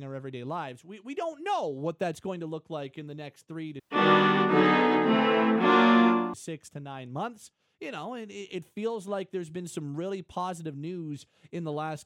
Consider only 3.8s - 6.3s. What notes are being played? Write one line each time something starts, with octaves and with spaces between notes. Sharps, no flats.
D#3 G3 B3 D4 F#4
D3 F#3 B3 D#4 G#4
E3 A3 C4
F#3 A#3 D4 F4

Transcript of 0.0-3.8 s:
our everyday lives. We, we don't know what that's going to look like in the next three to